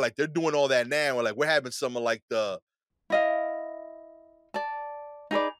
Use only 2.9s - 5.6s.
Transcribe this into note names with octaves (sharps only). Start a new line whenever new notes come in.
E4 D#5 F5
D5 A5
D#4 G#4 B4 D5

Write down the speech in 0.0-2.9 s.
like they're doing all that now. Or like we're having some of like the